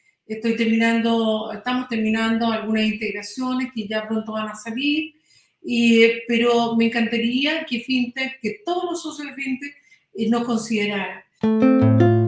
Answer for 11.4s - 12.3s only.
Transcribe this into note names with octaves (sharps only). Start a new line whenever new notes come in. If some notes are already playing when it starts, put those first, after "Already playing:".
A3
C4
A2
F4